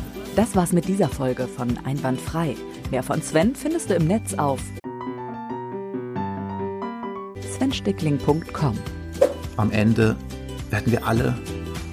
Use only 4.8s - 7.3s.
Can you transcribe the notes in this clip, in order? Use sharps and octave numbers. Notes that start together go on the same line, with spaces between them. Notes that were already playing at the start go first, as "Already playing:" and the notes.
B2 A#5
B5
B2
A5
A#3
A5
B2 A#5
G3
B2
G2 A5
G2
A#5
G3
A#3 B5
G3 B5
C#6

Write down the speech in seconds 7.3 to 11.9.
svenstickling.com. Am Ende werden wir alle